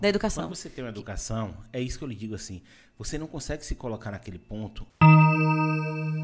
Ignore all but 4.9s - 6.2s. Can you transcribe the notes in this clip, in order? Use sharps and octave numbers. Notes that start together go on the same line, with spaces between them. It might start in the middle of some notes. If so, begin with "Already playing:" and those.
D#3 E7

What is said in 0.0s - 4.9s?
Da educação. Quando você tem uma educação, é isso que eu lhe digo assim. Você não consegue se colocar naquele ponto.